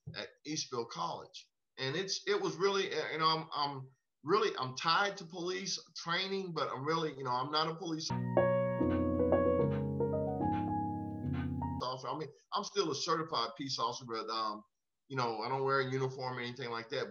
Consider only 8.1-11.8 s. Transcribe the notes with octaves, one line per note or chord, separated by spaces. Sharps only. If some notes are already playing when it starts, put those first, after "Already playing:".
Already playing: B2 F#3 B3 A#5
C#5
F2 F3 B3 D#4
B4
C#5
B4
C#3 G#3 C#4 A#4
A#4
D#5
F#5
G#2 F3 B3 D#4 G#5
G#5
F2 C#3 F3 B3
A#5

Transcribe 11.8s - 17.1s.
officer. I mean, I'm still a certified peace officer, but um, you know, I don't wear a uniform or anything like that.